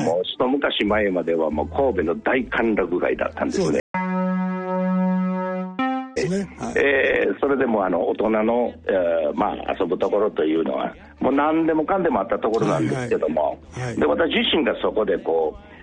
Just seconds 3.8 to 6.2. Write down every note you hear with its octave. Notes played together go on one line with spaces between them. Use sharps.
F#3
C4